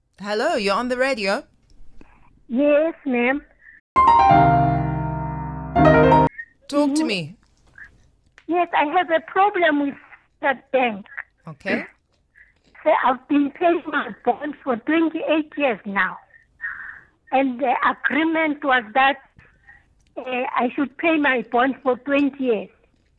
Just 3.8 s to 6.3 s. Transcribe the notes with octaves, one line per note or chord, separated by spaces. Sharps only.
C6
A#5
G5
C2 C3 D#3 F5
C2 C3 D#3 F5
D#5
A#4
C5
A#5